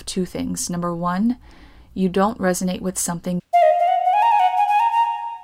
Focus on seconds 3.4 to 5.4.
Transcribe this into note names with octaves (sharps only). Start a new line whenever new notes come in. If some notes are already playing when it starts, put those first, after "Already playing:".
F5
D#5
F5
F#5
F#5
G#5
A#5
G#5
F#5
G#5
G#5
A#5
A#5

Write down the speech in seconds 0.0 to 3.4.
two things. Number one, you don't resonate with something